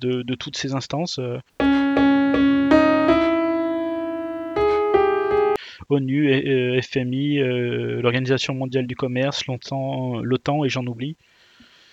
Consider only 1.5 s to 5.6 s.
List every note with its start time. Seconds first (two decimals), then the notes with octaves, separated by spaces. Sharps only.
1.60 C#4
1.97 C#4
2.34 C#4
2.71 D#4
3.08 E4
4.56 G#4
4.94 G4
5.31 G#4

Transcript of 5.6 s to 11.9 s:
ONU, FMI, l'Organisation mondiale du commerce, longtemps l'OTAN et j'en oublie